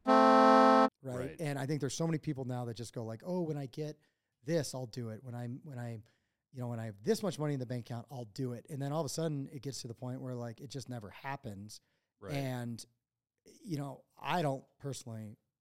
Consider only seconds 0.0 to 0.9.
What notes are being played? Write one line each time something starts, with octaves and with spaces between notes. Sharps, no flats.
A3 C4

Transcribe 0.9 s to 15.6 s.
Right? Right. And I think there's so many people now that just go like, oh, when I get this, I'll do it. When I'm when I, you know, when I have this much money in the bank account, I'll do it. And then all of a sudden, it gets to the point where like it just never happens. Right. And you know, I don't personally